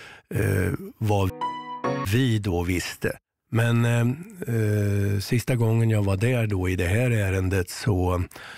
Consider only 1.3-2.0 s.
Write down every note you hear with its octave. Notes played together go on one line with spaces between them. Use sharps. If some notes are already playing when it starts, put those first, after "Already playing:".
Already playing: D#3 B3
B5
C#3 F#3 B3 C#6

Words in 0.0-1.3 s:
eh, vad